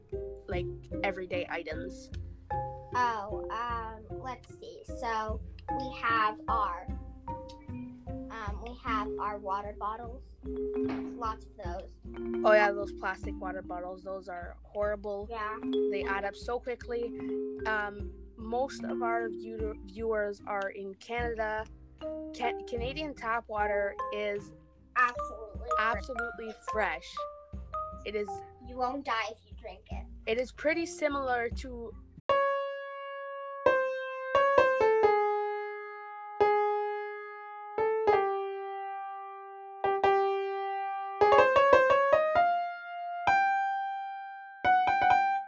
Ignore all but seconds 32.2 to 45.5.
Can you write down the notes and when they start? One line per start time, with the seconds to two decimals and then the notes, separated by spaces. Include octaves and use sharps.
32.29 C#5
33.66 C5
34.35 C#5
34.58 C5
34.81 A4
35.03 G#4
36.40 G#4
37.78 A4
38.07 G#4
38.13 G4
39.84 G4
40.04 G4
41.21 G#4
41.32 C#5
41.38 C5
41.56 C#5
41.73 C5
41.90 C#5
42.13 D#5
42.35 F5
43.27 G5
44.65 F#5
44.87 G5
45.02 F#5
45.10 G5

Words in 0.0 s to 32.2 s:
like everyday items? Oh, um, let's see. So we have our we have our water bottles. Lots of those. Oh yeah, those plastic water bottles. Those are horrible. Yeah. They add up so quickly. Um, most of our view- viewers are in Canada. Ca- Canadian tap water is Absolutely. absolutely fresh. It is You won't die if you drink it. it is pretty similar to